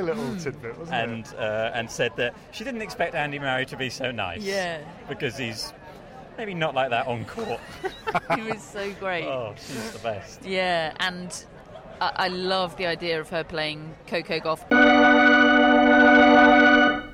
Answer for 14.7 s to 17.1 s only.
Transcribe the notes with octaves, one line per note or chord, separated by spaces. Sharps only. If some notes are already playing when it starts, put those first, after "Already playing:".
B3 D4 F#5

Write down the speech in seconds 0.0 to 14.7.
little tidbit, wasn't and it? uh, and said that she didn't expect Andy Murray to be so nice. Yeah. because he's maybe not like that on court. he was so great. oh, she's the best. Yeah, and I, I love the idea of her playing Coco Gauff.